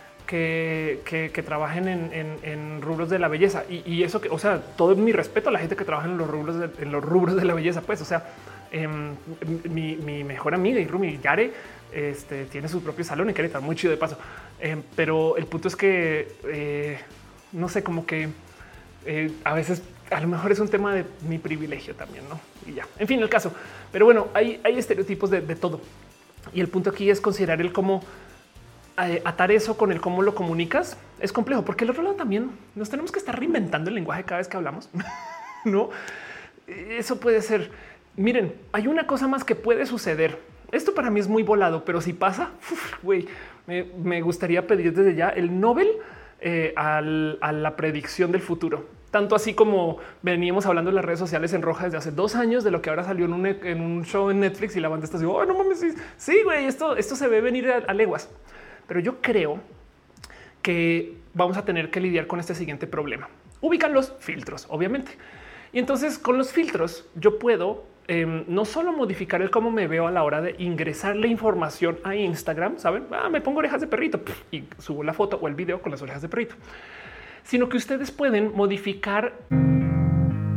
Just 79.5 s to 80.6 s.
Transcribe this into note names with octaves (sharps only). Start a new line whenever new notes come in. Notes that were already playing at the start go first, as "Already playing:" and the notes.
Already playing: F2 C3 D#3 C4
F2 D#3
G#2 D#3